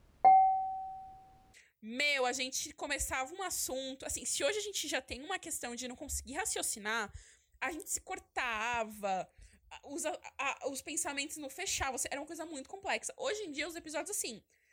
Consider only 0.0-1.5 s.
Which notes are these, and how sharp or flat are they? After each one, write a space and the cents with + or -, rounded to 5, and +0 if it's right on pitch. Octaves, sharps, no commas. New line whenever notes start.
G5 -45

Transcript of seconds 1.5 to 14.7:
meu, a gente começava um assunto, assim, se hoje a gente já tem uma questão de não conseguir raciocinar, a gente se cortava, os, a- a- os pensamentos não fechavam, era uma coisa muito complexa. Hoje em dia, os episódios, assim,